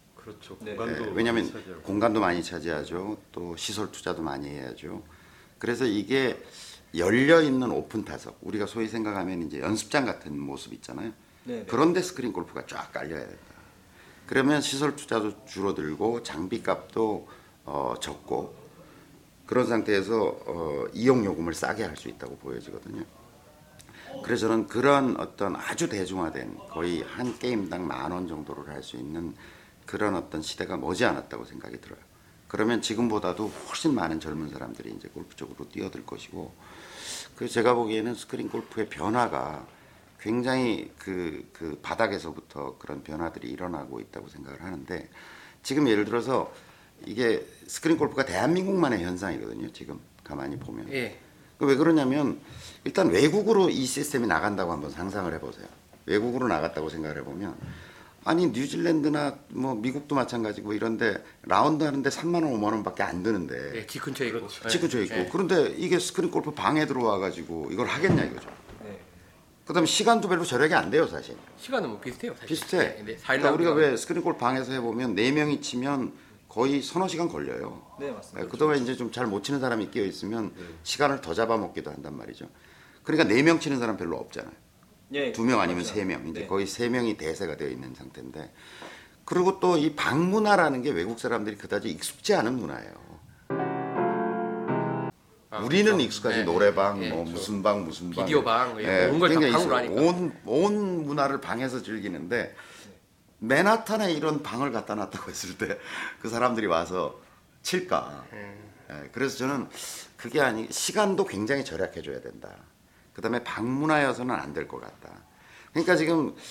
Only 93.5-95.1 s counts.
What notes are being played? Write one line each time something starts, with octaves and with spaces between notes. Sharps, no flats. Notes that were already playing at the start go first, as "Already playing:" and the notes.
Already playing: C#2 C3 E3 G#3 C#4 G4
F#4
C#2 C#3 F#3 A3 F4
F4
C3 E3 G#3 E4